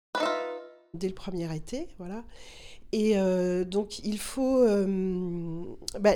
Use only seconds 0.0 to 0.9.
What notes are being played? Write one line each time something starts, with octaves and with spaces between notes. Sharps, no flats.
D4 D#4 F4 B4 E5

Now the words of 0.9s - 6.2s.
dès le premier été. Voilà. Et euh, donc, il faut. Euh, bah,